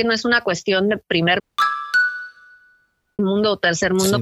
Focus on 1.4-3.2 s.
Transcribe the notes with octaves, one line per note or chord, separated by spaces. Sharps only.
D6 E6 G#6
F#6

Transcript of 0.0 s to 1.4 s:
no es una cuestión de primer